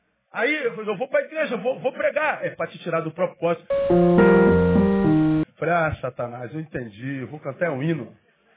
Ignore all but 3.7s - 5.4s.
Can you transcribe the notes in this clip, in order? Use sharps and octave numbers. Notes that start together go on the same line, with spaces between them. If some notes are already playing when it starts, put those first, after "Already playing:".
Already playing: C#5
F3
G3 A#4
F2
G3
D#3